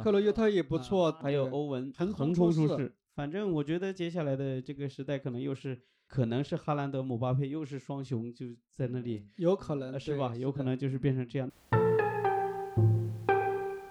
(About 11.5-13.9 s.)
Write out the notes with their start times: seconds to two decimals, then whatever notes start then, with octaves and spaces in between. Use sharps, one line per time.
11.72 A#2 F3 A4 A5
11.99 G#4 G#5
12.24 G4 G5
12.77 A2 F3
13.29 G4 G5